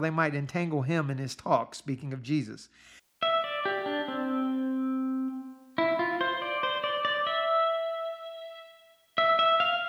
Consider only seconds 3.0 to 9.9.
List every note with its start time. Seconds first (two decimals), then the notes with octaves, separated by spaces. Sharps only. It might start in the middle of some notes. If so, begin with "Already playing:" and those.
3.23 E5
3.44 D5
3.65 G4
3.86 D4
4.08 C4
5.78 E4
5.99 F4
6.21 C5
6.42 D5
6.63 C5
6.84 D5
7.05 D5
7.27 E5
9.18 E5
9.39 E5
9.60 F5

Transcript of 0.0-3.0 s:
they might entangle him in his talk, speaking of Jesus.